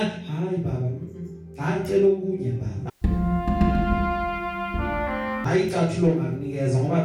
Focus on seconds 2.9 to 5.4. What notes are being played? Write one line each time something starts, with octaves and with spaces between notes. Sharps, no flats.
F3 F4
G3
F3
G3
G3
G3
A3 D4
C4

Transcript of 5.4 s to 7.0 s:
Hayi icathulo ngakunikeza ngoba